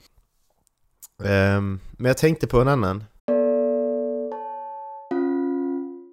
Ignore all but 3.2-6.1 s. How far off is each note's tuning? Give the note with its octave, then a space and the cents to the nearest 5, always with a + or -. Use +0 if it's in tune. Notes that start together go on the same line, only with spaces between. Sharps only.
B3 -20 A4 +0 D5 -25
C#5 +0 A5 -10
C#4 -20 F4 +10 F5 +30